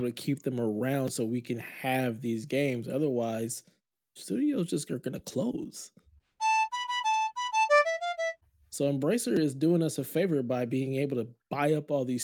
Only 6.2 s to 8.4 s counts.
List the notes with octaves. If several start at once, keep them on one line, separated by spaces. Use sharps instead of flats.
A5
B5
B5
A5
B5
A5
D5
E5
F5
E5